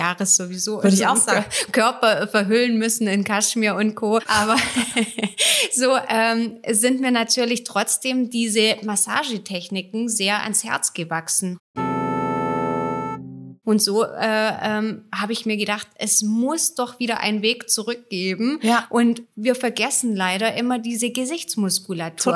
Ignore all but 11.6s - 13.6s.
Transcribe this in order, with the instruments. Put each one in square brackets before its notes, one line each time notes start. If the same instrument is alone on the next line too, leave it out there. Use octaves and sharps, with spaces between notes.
[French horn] E2 [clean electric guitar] C3 F#3 [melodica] A4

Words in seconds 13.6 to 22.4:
Und so äh, ähm, habe ich mir gedacht, es muss doch wieder einen Weg zurückgeben. Ja. Und wir vergessen leider immer diese Gesichtsmuskulatur.